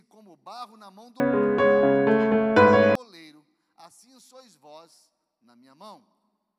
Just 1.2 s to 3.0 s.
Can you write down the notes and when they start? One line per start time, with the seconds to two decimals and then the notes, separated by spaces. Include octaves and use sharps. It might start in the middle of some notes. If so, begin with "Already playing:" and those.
Already playing: C#3 B3 C#5
1.33 G#3
1.58 G#3 C#5
1.83 C#3
2.07 A3
2.32 A3
2.56 G#2 B4
2.73 C#5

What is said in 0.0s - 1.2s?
como barro na mão do